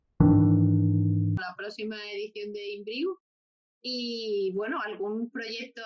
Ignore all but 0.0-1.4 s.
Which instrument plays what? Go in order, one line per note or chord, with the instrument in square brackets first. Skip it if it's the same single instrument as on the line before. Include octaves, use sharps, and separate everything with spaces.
[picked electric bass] G#2 D#3 E3 D4